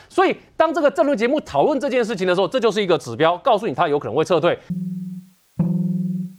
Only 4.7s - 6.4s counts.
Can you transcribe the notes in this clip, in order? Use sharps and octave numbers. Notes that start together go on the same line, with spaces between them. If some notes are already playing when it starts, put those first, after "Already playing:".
Already playing: E3 F#3
E3 F#3